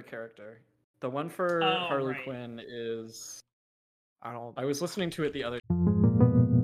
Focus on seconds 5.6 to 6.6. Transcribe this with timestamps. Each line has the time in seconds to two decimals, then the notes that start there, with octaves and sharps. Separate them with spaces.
5.70 F2 F3
5.87 G#2 G#3
6.04 A#2 A#3
6.20 B2 B3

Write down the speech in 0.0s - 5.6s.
character. The one for Oh, Harley right. Quinn is. I don't I was listening to it the other